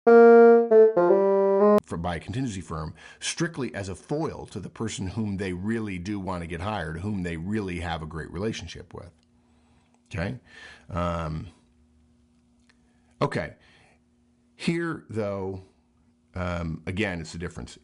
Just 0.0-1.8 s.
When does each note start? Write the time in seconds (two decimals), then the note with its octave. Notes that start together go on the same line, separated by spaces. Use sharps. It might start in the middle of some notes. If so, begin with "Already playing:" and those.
0.07 A#3
0.71 A3
0.96 F3
1.10 G3
1.60 G#3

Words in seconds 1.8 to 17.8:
for, by a contingency firm strictly as a foil to the person whom they really do want to get hired, whom they really have a great relationship with. Okay. Um, okay. Here, though, um, again, it's the difference.